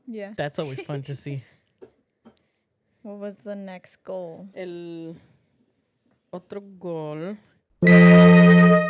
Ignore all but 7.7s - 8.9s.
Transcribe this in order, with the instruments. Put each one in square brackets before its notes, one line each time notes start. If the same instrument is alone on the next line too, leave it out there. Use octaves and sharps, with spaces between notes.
[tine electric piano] F3 B6 [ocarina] A4 [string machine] D#5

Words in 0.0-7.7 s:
Yeah. That's always fun to see. What was the next goal? El otro gol.